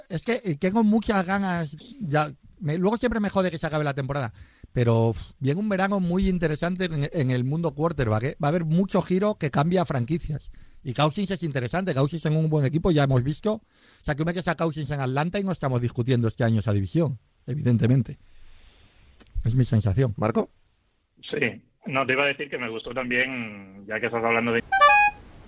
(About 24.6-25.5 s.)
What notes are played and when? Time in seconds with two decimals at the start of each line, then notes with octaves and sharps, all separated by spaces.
24.72 G5
24.80 D5
24.89 G#5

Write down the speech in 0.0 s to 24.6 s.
Es que eh, tengo muchas ganas. Ya, me- luego siempre me jode que se acabe la temporada. Pero viene un verano muy interesante en, en el mundo quarterback. ¿eh? Va a haber mucho giro que cambia franquicias. Y Cousins es interesante. Cousins en un buen equipo, ya hemos visto. O sea, que me que a Cousins en Atlanta y no estamos discutiendo este año esa división, evidentemente. Es mi sensación. ¿Marco? Sí, no, te iba a decir que me gustó también, ya que estás hablando de